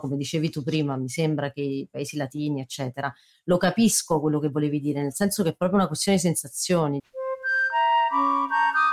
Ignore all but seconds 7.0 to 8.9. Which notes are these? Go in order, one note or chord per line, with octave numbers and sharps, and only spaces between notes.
C5
G6
E5 A#5
C#4 B5 C#6 D6
A5 A#5 C#6 G6
D6 D#6 F6 G6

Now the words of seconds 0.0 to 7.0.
come dicevi tu prima, mi sembra che i paesi latini, eccetera, lo capisco quello che volevi dire, nel senso che è proprio una questione di sensazioni,